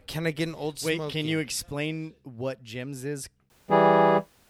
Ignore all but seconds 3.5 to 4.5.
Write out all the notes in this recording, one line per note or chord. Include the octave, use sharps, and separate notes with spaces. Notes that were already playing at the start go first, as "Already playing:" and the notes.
E3 G3 G#4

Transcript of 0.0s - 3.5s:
Can I get an old? Wait, Smoky?" can you explain what Jim's is?